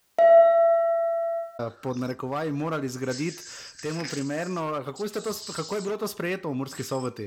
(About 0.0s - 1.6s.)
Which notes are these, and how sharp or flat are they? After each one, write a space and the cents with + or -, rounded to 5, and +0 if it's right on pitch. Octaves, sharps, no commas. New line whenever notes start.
E5 +30